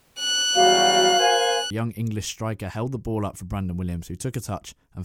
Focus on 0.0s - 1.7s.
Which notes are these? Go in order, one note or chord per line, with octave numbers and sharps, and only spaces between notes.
F#6
E2 F#3 G3 F#4 F5
A#4 C5 G#5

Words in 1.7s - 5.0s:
young English striker held the ball up for Brandon Williams, who took a touch and